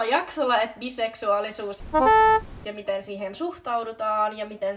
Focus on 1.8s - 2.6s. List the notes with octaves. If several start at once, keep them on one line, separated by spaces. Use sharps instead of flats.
D#4
C4
A4